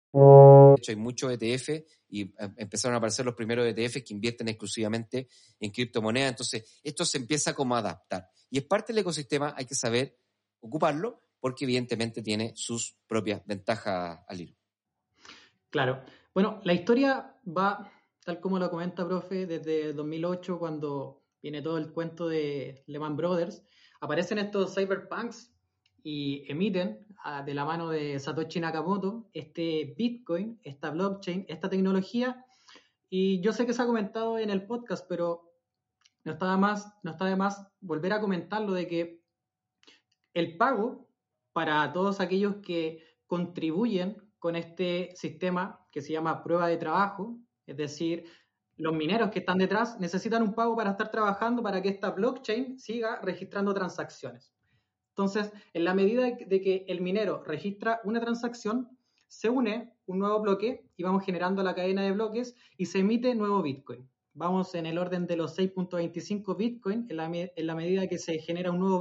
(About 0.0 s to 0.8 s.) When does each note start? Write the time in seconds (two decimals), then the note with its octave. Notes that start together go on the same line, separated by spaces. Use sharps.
0.15 C#3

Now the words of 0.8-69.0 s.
hecho, hay muchos ETF y eh, empezaron a aparecer los primeros ETF que invierten exclusivamente en criptomonedas. Entonces, esto se empieza como a adaptar. Y es parte del ecosistema, hay que saber ocuparlo porque evidentemente tiene sus propias ventajas al hilo. Claro. Bueno, la historia va tal como lo comenta, profe, desde 2008, cuando viene todo el cuento de Lehman Brothers, aparecen estos cyberpunks y emiten ah, de la mano de Satoshi Nakamoto este Bitcoin, esta blockchain, esta tecnología. Y yo sé que se ha comentado en el podcast, pero no está de más, no está de más volver a comentarlo de que el pago para todos aquellos que contribuyen con este sistema que se llama prueba de trabajo, es decir, los mineros que están detrás necesitan un pago para estar trabajando para que esta blockchain siga registrando transacciones. Entonces, en la medida de que el minero registra una transacción, se une un nuevo bloque y vamos generando la cadena de bloques y se emite nuevo Bitcoin. Vamos en el orden de los 6.25 Bitcoin en la, en la medida que se genera un nuevo